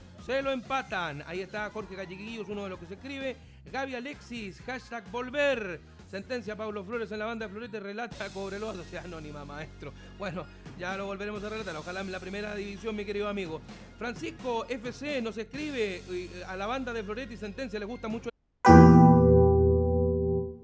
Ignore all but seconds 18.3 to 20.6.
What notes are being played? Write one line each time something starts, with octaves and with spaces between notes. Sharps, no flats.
E2 A#2 G4 B4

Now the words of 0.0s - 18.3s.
se lo empatan. Ahí está Jorge Galleguillo, es uno de los que se escribe. Gaby Alexis, hashtag volver. Sentencia Pablo Flores en la banda de Florete, relata Cobreloa, sea anónima, maestro. Bueno, ya lo volveremos a relatar, ojalá en la primera división, mi querido amigo. Francisco FC nos escribe eh, a la banda de Florete y Sentencia, le gusta mucho